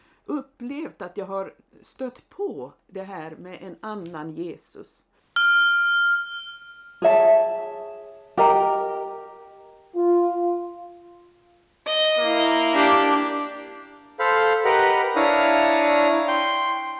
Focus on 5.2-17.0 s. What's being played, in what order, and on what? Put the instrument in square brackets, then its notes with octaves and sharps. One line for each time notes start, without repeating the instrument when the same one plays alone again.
[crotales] F6
[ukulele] G#4 C#5 E5 A5
G4 A#4 D#5 A#5
[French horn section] F4
[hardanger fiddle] D#5
[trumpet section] A#3 [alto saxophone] E4
[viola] D4 [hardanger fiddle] G4
[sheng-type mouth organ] A4 C5 F5 B5
G4 A#4 B4 D#5 F#5
D4 E4 C#5 F5 A#5 D#6
G5 C6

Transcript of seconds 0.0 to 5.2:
upplevt att jag har stött på det här med en annan Jesus.